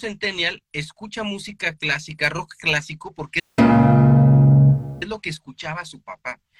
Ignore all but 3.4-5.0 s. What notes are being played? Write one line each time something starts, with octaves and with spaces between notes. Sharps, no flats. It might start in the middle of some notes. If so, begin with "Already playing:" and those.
C#2 A#2 C#3